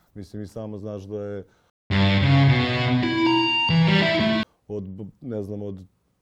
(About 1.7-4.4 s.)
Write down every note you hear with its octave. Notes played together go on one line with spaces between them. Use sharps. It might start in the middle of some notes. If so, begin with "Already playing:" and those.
G2
C#3
B2
E4
A#5
E3
G3
E4
A3